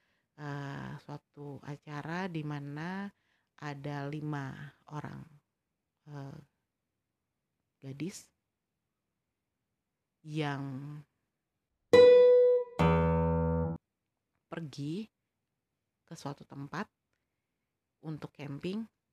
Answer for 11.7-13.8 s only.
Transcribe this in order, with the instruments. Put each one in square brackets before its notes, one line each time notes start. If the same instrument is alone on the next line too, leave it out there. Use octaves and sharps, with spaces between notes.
[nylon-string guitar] B4
E2